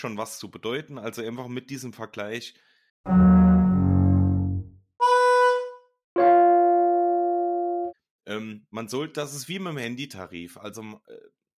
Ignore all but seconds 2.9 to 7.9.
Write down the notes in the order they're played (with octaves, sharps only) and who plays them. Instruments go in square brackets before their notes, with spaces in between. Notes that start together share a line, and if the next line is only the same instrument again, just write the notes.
[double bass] D#2 F#3
F#1
[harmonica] B4
[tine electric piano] F4 C#5 F5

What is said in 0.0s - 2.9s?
schon was zu bedeuten. Also einfach mit diesem Vergleich